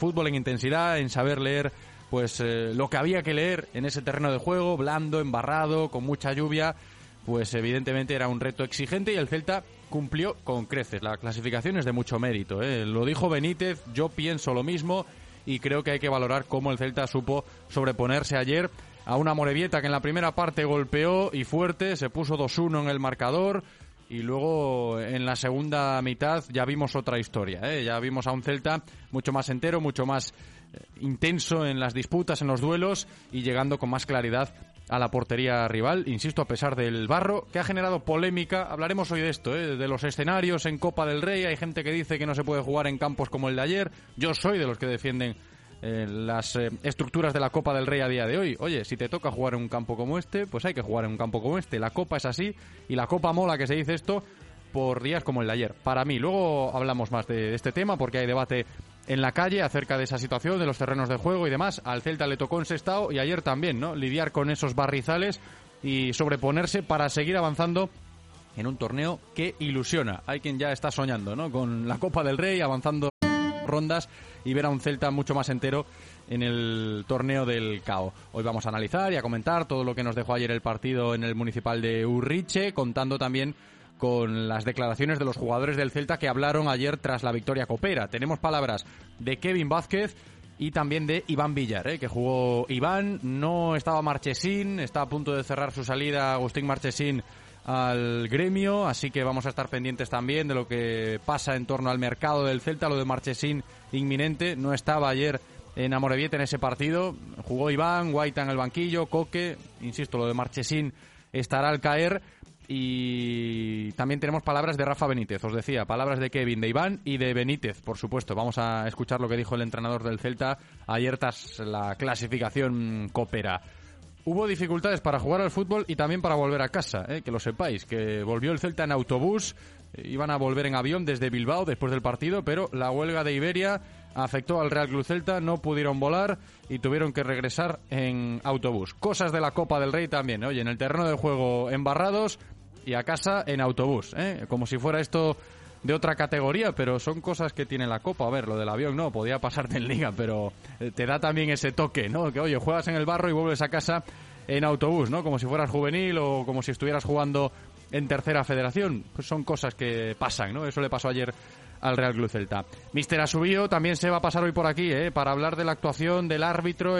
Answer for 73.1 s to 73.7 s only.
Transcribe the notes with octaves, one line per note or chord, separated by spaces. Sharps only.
D4